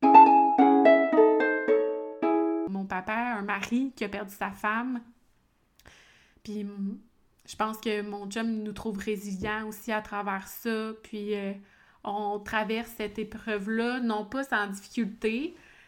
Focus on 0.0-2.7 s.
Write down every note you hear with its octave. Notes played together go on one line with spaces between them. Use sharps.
C#4 E4 G#4 G#5
A5
G#5
C#4 E4 G#4 F#5
E5
D#4 A4
C5
D#4 A4 C#5
E4 G#4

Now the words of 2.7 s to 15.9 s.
mon papa, un mari qui a perdu sa femme. Puis mm, je pense que mon chum nous trouve résilients aussi à travers ça. Puis euh, on traverse cette épreuve-là, non pas sans difficulté,